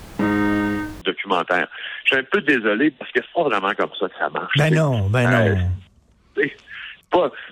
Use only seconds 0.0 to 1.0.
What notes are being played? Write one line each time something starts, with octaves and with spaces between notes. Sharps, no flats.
G#2 D#4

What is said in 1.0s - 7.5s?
documentaire. Je suis un peu désolé parce que c'est pas vraiment comme ça que ça marche. Ben non, ben non. Euh,